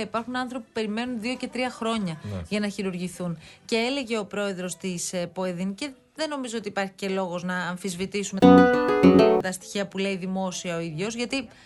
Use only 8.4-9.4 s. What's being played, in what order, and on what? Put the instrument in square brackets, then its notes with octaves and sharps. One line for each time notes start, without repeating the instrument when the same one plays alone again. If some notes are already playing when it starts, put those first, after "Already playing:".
[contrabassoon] F#2 [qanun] B3
[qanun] B4
D4
G#4
[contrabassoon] F#2 [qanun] F#3
[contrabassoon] F#2
[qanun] A3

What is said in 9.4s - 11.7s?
τα στοιχεία που λέει δημόσια ο ίδιος, γιατί